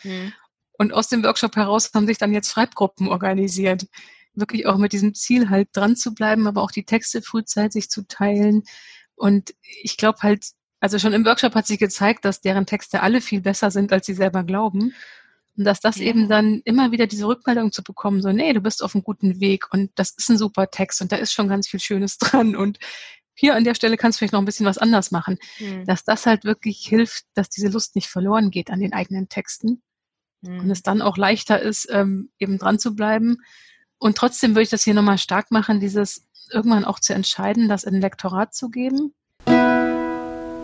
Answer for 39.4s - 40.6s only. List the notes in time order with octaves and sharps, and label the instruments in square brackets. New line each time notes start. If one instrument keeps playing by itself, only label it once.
[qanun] B3 E4 B4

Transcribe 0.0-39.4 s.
Mhm. Und aus dem Workshop heraus haben sich dann jetzt Schreibgruppen organisiert. Wirklich auch mit diesem Ziel halt dran zu bleiben, aber auch die Texte frühzeitig zu teilen. Und ich glaube halt, also schon im Workshop hat sich gezeigt, dass deren Texte alle viel besser sind, als sie selber glauben. Und dass das ja. eben dann immer wieder diese Rückmeldung zu bekommen, so, nee, du bist auf einem guten Weg und das ist ein super Text und da ist schon ganz viel Schönes dran und hier an der Stelle kannst du vielleicht noch ein bisschen was anders machen, mhm. dass das halt wirklich hilft, dass diese Lust nicht verloren geht an den eigenen Texten mhm. und es dann auch leichter ist, ähm, eben dran zu bleiben. Und trotzdem würde ich das hier nochmal stark machen, dieses irgendwann auch zu entscheiden, das in ein Lektorat zu geben,